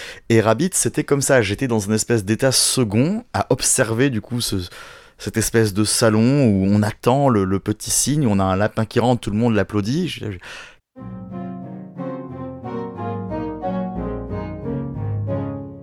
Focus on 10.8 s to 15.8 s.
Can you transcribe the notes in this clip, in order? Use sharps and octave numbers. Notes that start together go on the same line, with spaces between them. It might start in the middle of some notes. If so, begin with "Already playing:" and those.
A#1 G#2 F#3 C4
C3 F#3 C4 F4
C3 D#3 F#3
C#3 F3 C4 F#4 C5
F2 C3 F3 C4
A#2 F#3 C4 F#4 A#4
G#2 F#3 A#3 F4 G#4
A#1 A#2 F3 A#3 D#4
A#2 F#3 C#4 F#4
A#1 A#2 F3 G#3 C4
F#2 D#3 G#3 D#4
C#2 C#3 F3 A#3
G#1 G#2 D#3
F2 C#3 F3 G#3 C#4